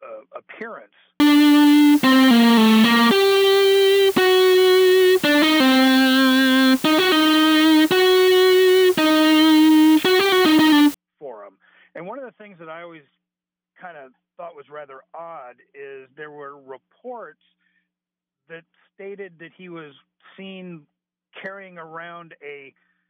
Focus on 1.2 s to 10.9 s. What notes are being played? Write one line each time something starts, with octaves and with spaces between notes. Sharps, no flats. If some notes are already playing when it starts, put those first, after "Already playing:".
Already playing: D4
C4
A#3
A3
A#3
G4
F#4
D4
D#4
C4
D#4
F#4
D#4
F#4
D#4
F#4
G4
F#4
D#4
D#4
D4